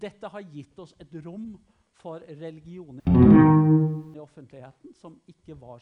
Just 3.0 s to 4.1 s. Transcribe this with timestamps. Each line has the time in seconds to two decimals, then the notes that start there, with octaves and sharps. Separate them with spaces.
3.07 F2
3.15 B2
3.22 G#2
3.30 D#3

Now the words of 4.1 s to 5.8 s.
i offentligheten som ikke var